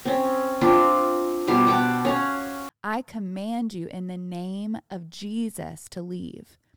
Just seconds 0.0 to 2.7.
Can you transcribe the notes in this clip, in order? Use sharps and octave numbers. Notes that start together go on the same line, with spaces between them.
C4 C#4
C4 D4 F4 C6
B2 G3 G4 C6
F#5 G5 A5 D6
C#4 F5 F#5